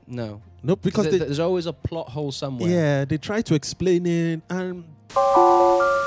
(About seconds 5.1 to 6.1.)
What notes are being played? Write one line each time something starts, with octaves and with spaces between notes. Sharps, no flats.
C#5 G5 C6 D6
F4 F#5 A5 B5 D6
C#5
D6 F6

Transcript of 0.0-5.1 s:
no, No, because they, there's always a plot hole somewhere. yeah, they try to explain it, and